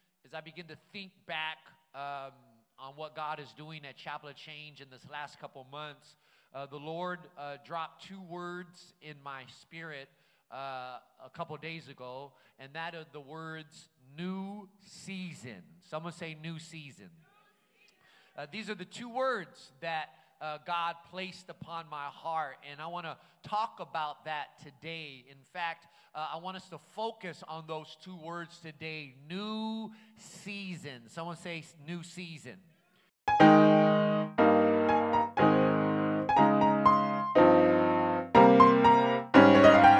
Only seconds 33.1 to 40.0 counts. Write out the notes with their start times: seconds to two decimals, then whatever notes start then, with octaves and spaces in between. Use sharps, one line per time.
33.28 G#5
33.40 D#3 G#3 D#4 G5
34.38 G2 G3 A#3 D#4
34.89 G#5
35.13 A#5
35.37 G#2 D#3 G#3 C4 D#4 G#5
36.29 G#5
36.37 C#3 G#3 D#4 A#5
36.61 A#5
36.86 C6
37.35 G2 F3 C4 D#4
38.35 C3 G3 A#3 A#5
38.60 C6
38.84 A#5
39.34 G#2 G3 C#4
39.55 C#5
39.64 D#5
39.74 F5
39.84 G5